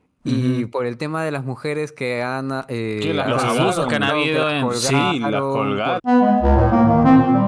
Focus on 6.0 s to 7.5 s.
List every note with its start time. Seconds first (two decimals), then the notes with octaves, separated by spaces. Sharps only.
6.06 B3
6.21 G#3
6.42 C#2
6.56 A2
6.71 A#3
6.86 D#3
7.05 C4
7.17 A#2
7.34 G3